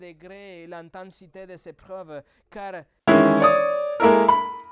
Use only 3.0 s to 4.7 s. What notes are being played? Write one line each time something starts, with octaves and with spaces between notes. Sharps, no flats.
D#3 E3 G#3 C#4 E4
C#5 D5 D#6
G#3 A#3 E4 A4 A#4
B5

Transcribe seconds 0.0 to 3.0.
degré et l'intensité de ces épreuves, car